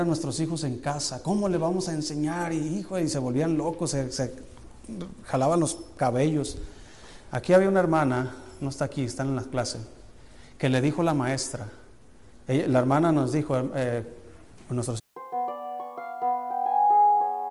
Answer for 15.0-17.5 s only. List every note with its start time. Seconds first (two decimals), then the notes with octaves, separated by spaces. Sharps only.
15.16 C5
15.32 B3
15.48 D5
15.80 C#6
15.97 F5
16.22 B3
16.50 G5
16.66 G#5
16.90 G#4
17.20 C#5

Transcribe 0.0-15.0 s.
a nuestros hijos en casa? ¿Cómo le vamos a enseñar? Y, hijo, y se volvían locos, se, jalaban los cabellos. Aquí había una hermana, no está aquí, está en la clase, que le dijo la maestra. la hermana nos dijo, eh, nuestros